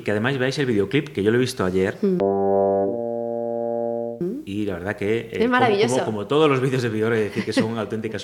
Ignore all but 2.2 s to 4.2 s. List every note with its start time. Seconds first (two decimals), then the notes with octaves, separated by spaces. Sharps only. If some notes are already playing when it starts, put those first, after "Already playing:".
Already playing: G2
2.88 A#2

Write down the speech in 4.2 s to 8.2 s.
y la verdad que... eh, Es como- maravilloso. Como, como todos los vídeos de de decir que son auténticas